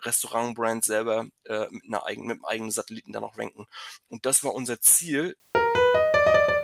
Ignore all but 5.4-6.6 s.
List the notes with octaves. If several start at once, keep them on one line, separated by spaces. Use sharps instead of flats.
A#4
B4
D#5
D5
D#5
D5
D5